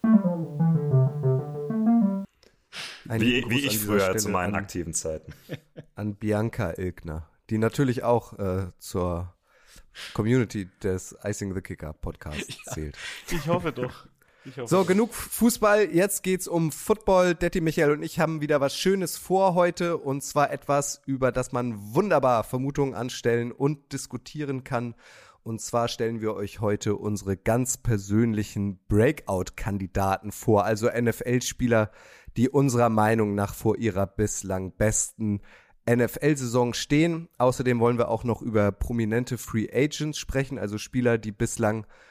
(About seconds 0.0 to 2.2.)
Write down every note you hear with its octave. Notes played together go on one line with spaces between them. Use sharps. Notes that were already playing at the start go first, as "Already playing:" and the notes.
A3
G3
F3
E3
D3
E3
D3
C3
D3
C3
D3
D3
A3
A#3
G3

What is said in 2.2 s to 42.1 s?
wie, wie ich früher Stelle zu meinen an, aktiven Zeiten. An Bianca Ilgner, die natürlich auch äh, zur Community des Icing the Kicker Podcasts ja, zählt. Ich hoffe doch. So, genug Fußball. Jetzt geht's um Football. Detti Michael und ich haben wieder was Schönes vor heute. Und zwar etwas, über das man wunderbar Vermutungen anstellen und diskutieren kann. Und zwar stellen wir euch heute unsere ganz persönlichen Breakout-Kandidaten vor. Also NFL-Spieler, die unserer Meinung nach vor ihrer bislang besten NFL-Saison stehen. Außerdem wollen wir auch noch über prominente Free Agents sprechen, also Spieler, die bislang